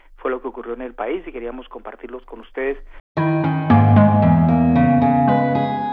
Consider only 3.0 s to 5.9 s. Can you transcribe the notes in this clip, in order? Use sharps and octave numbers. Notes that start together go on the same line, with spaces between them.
D#3 E4
D#3 C#4
G#2 A#3
G#2 G#3
E2
A#3
C#3
C#3
G#3 B4
G#4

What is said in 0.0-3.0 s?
fue lo que ocurrió en el país y queríamos compartirlos con ustedes